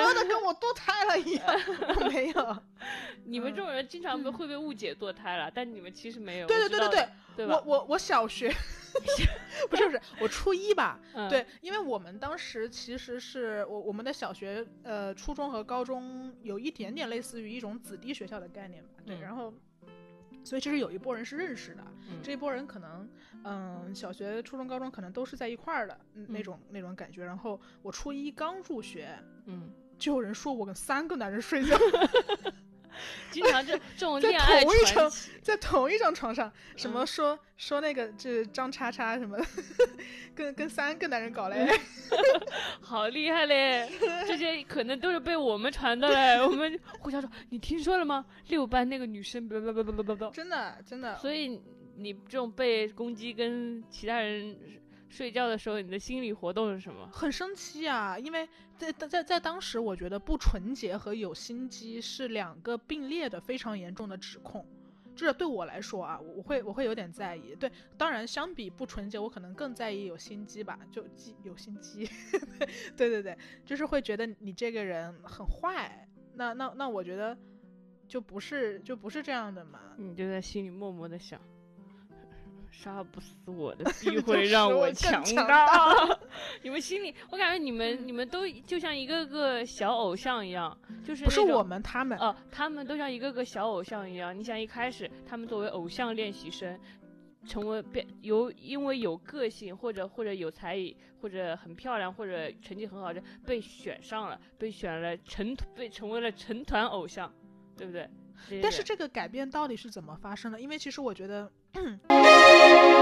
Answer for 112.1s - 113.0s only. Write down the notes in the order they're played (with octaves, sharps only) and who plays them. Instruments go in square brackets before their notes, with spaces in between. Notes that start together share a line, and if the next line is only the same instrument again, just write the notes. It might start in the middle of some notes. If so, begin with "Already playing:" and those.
Already playing: [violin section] C#4 F4 G#4
D#5